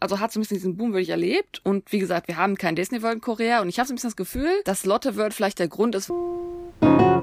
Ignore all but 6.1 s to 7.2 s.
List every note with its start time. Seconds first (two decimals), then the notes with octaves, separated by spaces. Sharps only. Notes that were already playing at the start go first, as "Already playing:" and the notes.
Already playing: F4
6.82 F#2 C#3 F3 D#4
6.99 F#4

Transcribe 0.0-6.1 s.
Also hat so ein bisschen diesen Boom wirklich erlebt. Und wie gesagt, wir haben kein Disney World in Korea. Und ich habe so ein bisschen das Gefühl, dass Lotte World vielleicht der Grund ist,